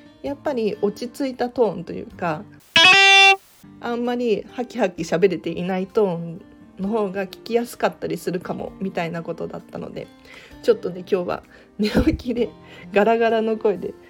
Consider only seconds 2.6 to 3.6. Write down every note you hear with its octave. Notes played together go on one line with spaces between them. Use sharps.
E4
F#4
G4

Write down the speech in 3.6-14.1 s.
あんまりハキハキ喋れていないトーンの方が聞きやすかったりするかもみたいなことだったのでちょっとね今日は寝起きでガラガラの声で